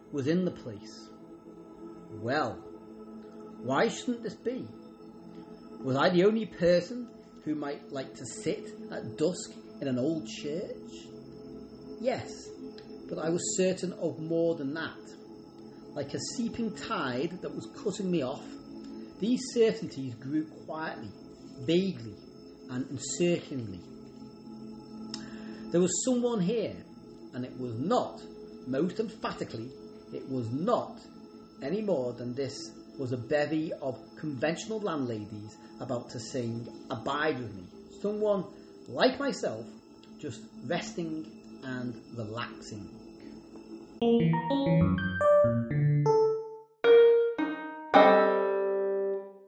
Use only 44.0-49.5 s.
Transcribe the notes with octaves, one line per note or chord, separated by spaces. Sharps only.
A#3
E3
A#5
C#4
E3
F#2
G6
D5
A#2
D3
A4
A#4
D#4
G3 C4 A4 D#5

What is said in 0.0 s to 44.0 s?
was in the place. Well, why shouldn't this be? Was I the only person who might like to sit at dusk in an old church? Yes, but I was certain of more than that. Like a seeping tide that was cutting me off, these certainties grew quietly, vaguely, and encirclingly. There was someone here, and it was not, most emphatically, it was not any more than this was a bevy of conventional landladies about to sing Abide With Me. Someone like myself, just resting and relaxing.